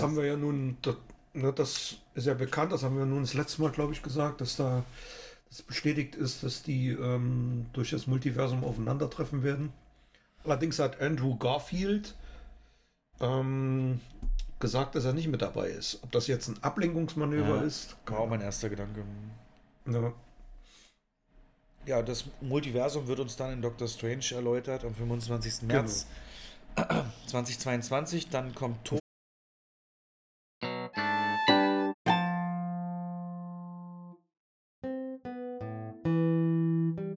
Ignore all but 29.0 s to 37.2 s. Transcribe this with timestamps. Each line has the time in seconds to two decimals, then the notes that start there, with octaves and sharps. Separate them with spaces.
30.63 B2 F#3
30.97 G#2 A3 D4 A5
31.48 G3 D4 G4 B4 G#5 B5
32.06 F3 G5 A5
34.84 C4
35.25 B3
35.61 A2
36.05 E3
36.98 G3